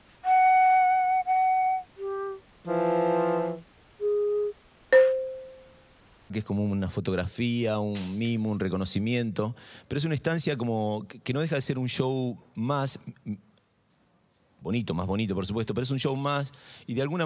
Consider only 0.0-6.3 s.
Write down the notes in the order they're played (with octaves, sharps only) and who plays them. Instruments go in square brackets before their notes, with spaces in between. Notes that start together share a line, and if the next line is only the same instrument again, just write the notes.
[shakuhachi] F#5
F#5
G4
[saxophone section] E3 F3
[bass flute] G#4
[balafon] C5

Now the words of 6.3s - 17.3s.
que es como una fotografía, un mimo, un reconocimiento, pero es una instancia como que, no deja de ser un show más, bonito, más bonito, por supuesto, pero es un show más, y de alguna